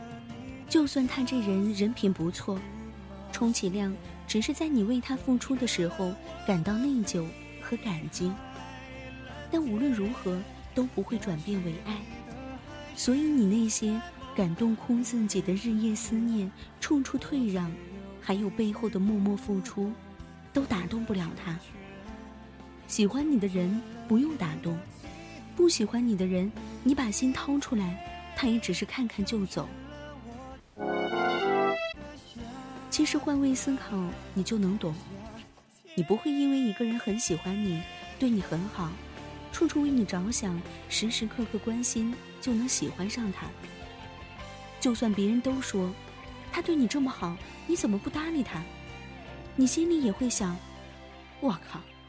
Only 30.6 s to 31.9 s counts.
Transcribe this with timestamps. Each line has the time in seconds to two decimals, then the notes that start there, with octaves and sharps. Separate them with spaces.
30.78 G#2 F3 G#3 C#4 F4 F#5
31.08 A#2 F3 A3 C4 F4 F5
31.39 D3 G3 B3 E4 G4 E5